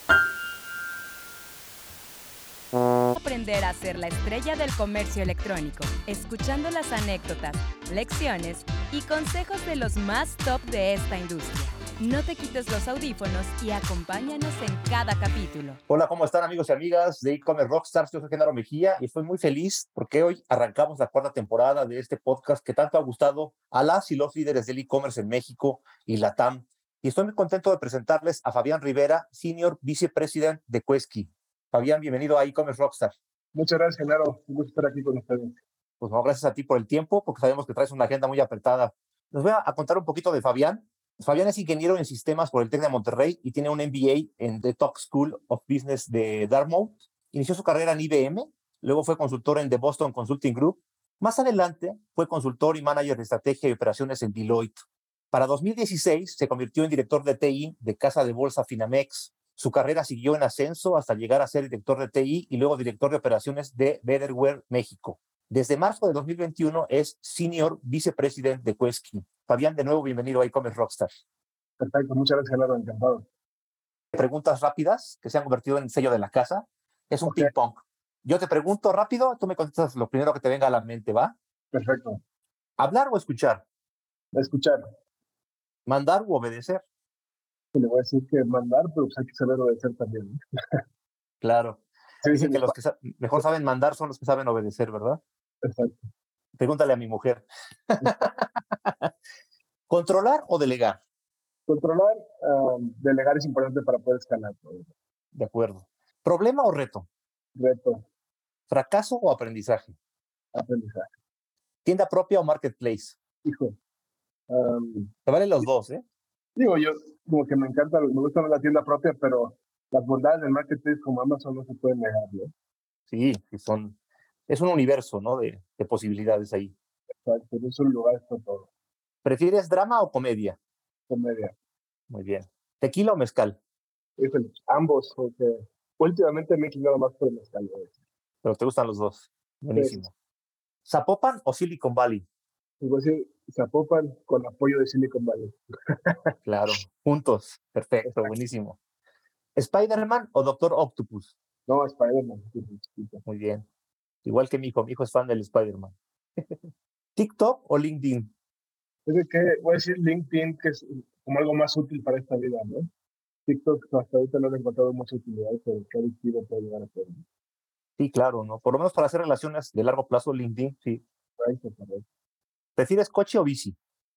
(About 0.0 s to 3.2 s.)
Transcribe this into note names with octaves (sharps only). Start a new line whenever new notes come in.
F6 G6
B2